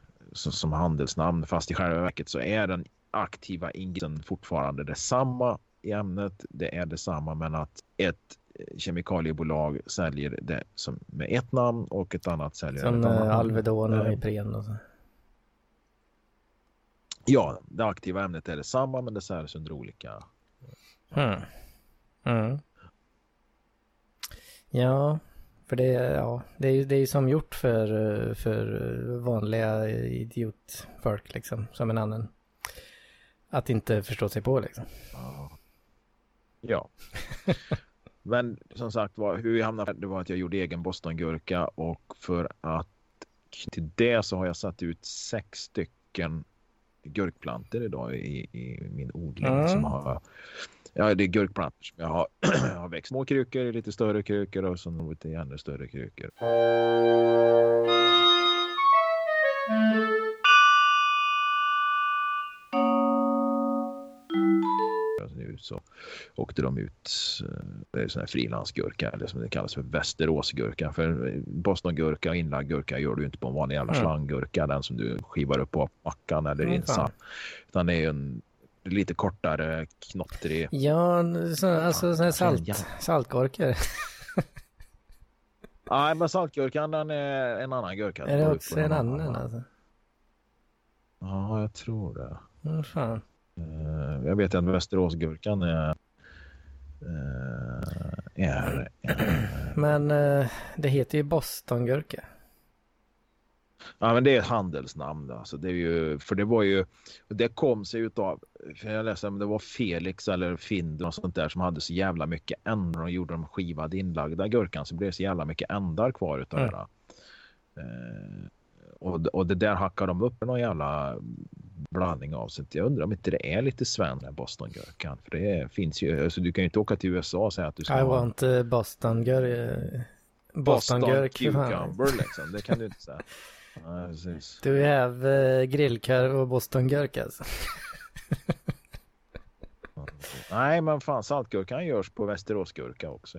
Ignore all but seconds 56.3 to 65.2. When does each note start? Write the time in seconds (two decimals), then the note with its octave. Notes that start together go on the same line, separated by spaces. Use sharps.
56.41 A#2 G5
57.85 F4 D#6
58.78 C#6
58.93 E5
59.27 D#5
59.43 C#5
59.68 A3
59.92 A4
60.11 A4
60.44 D6 F#6 D#7 F#7
62.73 A#3 C#4 C#5 F#5 D#6
64.30 G3 E4
64.63 A5 B5
64.79 A4